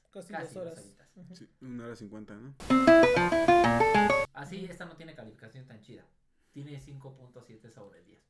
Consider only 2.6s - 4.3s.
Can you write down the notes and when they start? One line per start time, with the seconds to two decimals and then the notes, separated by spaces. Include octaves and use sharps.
2.70 C4
2.87 E4
3.03 B4
3.16 F3
3.32 E4
3.48 F4
3.64 A#2
3.80 A4
3.94 G#3
4.10 C#5